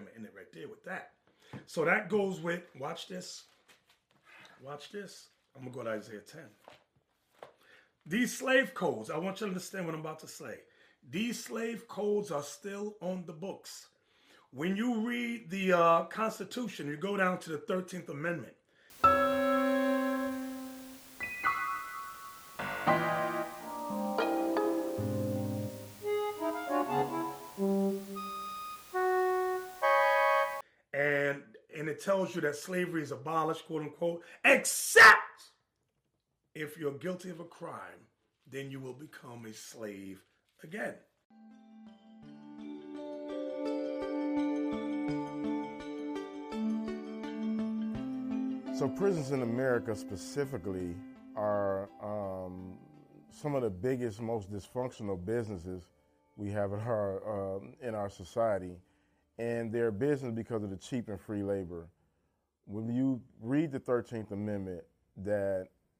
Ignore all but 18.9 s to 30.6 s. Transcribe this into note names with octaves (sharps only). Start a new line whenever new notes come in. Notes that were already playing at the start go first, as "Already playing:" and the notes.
C4 C#5 E6
B6 D#7
C#6 D#6 E6 F#6 B6 C7
G1
A#2 E3 D#5 G5 C6 B6
A#3 D4 D#4
G#3 C4
G2 E4 A#4 D#5 E5 G5 G#5
G#4
G#2 B2 C4 D4
D#3
G#4
D#4 E4
F5
C#4 D4 F4 F#4 C#5
D2 C#3 B3 G#4 A5
E4
G3
D#6
F#4
C#5 D#5 G#5 B5 C#6 G6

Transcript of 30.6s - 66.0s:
and and it tells you that slavery is abolished, quote unquote, except if you're guilty of a crime, then you will become a slave again. So, prisons in America specifically are um, some of the biggest, most dysfunctional businesses we have in our, uh, in our society and they're business because of the cheap and free labor. When you read the 13th Amendment, that